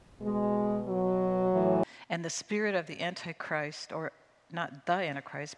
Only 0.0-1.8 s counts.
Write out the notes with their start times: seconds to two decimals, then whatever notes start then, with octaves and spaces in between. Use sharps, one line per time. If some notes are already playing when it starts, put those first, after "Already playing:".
0.20 B2 G#3
0.87 F#3
1.52 A2 E3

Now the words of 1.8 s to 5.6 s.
And the spirit of the Antichrist, or not the Antichrist,